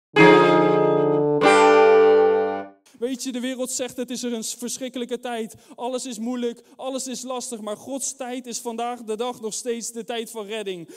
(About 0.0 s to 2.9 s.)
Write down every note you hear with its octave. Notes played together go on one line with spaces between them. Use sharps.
D3 F3 D#4 G#4
G2 D4 G4 A4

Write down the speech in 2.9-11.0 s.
Weet je, de wereld zegt het is er een verschrikkelijke tijd. Alles is moeilijk, alles is lastig. Maar Gods tijd is vandaag de dag nog steeds de tijd van redding.